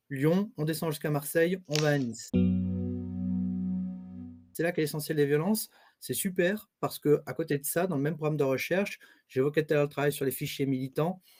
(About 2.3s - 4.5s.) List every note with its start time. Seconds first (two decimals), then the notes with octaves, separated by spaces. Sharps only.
2.34 F#2 F#3 B3